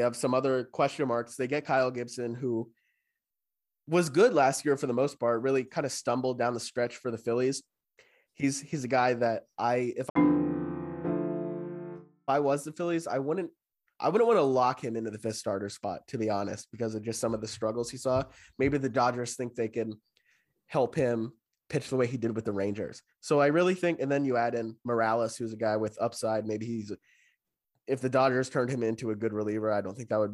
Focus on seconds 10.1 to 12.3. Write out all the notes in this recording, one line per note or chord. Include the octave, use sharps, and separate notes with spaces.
E2 D3 F3 B3 C4 D4
D3 F3 A3 E4